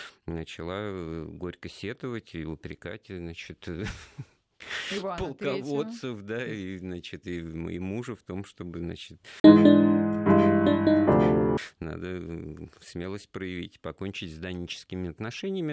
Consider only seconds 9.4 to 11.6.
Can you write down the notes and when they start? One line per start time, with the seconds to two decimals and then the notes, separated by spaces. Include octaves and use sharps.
9.44 G#2 E3 G#3 D#4
9.65 D4
10.26 G2 E3 G#3
10.66 D4
10.87 D#4
11.07 D2 C3 F3 A3 D4